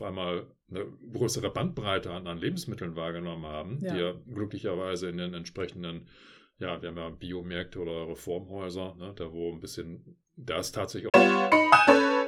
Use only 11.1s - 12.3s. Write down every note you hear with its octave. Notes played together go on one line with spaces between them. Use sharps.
G3 B3 F4 C#5 E7
D#4 B5 C#7
G#5 D#6 F#6 G6 E7
C#4 A4 B4 C#5